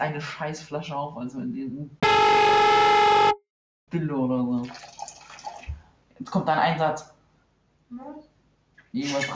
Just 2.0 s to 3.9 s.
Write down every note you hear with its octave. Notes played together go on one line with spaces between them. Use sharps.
G#4 A4